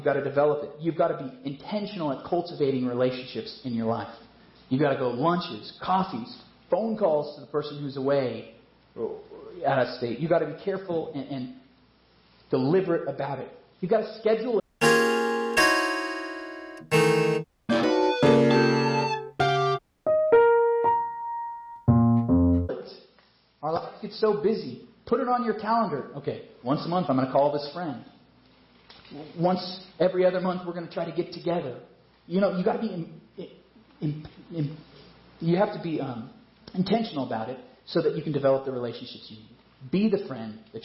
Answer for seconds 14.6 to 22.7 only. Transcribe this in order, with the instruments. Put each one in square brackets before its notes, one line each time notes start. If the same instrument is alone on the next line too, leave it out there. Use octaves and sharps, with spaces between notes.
[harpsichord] A#3 C#4 F4 G4 G#4 A#4
D#4 E4 F#4 C5 C#5 D#5
D#3 E3 A3 D#4
[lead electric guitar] A#3 E4 [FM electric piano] D5 G6
[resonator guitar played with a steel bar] D4 F4 [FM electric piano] D#4 F#4 C#5 [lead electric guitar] B4
[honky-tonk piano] C#3 A#3 [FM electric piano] F4 D5 [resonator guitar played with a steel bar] A4
[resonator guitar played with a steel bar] C4 G4 A4 [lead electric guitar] A5
[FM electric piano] C#3 [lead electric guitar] G4 [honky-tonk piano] F5 [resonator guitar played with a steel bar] F#5
[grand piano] D#5
A#4
A#5
A#2
F2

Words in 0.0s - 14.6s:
got to develop it. You've got to be intentional at cultivating relationships in your life. You've got to go lunches, coffees, phone calls to the person who's away uh, out of state. You've got to be careful and, and deliberate about it. You've got to schedule